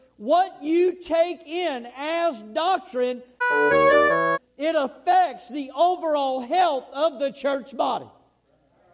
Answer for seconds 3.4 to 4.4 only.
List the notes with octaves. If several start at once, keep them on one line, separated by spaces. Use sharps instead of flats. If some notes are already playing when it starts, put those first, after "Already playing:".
Already playing: B4
D3
D#2 C#5
D#2 D5
E3 C#5